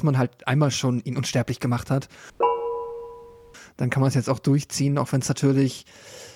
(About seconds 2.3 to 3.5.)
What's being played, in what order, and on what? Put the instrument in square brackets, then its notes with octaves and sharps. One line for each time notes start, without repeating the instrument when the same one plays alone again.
[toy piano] A#4 C#5 G#5 B5